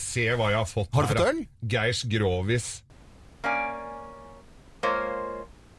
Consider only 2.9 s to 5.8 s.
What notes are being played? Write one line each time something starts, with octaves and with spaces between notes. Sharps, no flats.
A#3 C#4 D5 G#5
G#3 A#3 F4 C5 C#5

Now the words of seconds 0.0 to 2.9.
se hva jeg har fått Har her, fått Geirs Grovis.